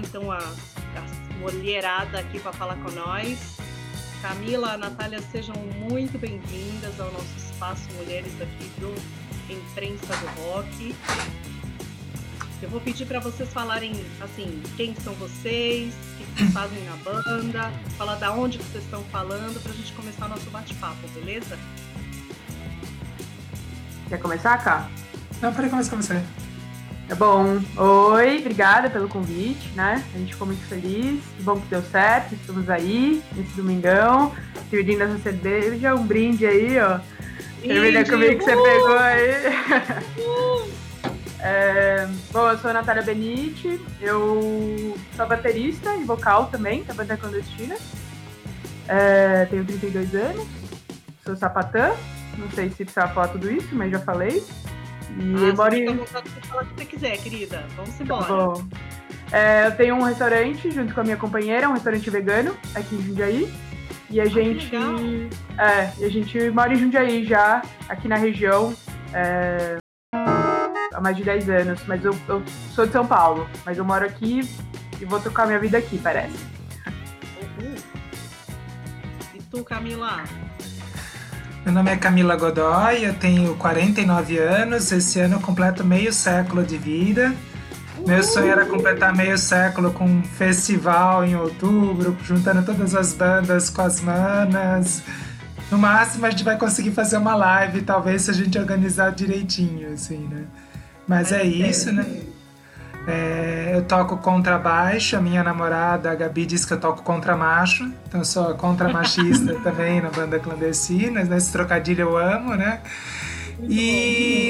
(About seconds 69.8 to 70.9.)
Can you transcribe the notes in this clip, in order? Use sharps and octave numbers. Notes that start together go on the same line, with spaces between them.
A#3 E5
D#2 A#2 E3 D#4 G#4 A4
E4 F#4
G#4 A#5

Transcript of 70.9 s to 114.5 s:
há mais de 10 anos, mas eu, eu, sou de São Paulo, mas eu moro aqui e vou tocar minha vida aqui, parece. Uhum. E tu, Camila? Meu nome é Camila Godoy, eu tenho 49 anos, esse ano eu completo meio século de vida. Meu sonho era completar meio século com um festival em outubro, juntando todas as bandas com as manas no máximo a gente vai conseguir fazer uma live, talvez se a gente organizar direitinho, assim, né? Mas é, é isso, né? É, eu toco contrabaixo, a minha namorada, a Gabi, diz que eu toco contramacho, então eu sou contramachista também na banda clandestina, nesse trocadilho eu amo, né? E